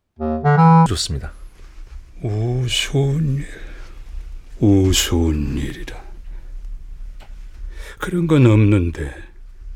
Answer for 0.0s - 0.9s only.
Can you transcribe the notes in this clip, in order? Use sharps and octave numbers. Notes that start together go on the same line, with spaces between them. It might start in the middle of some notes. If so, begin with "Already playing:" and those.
D#2
D3
E3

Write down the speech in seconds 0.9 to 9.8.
좋습니다. 우스운 일, 우스운 일이라. 그런 건 없는데.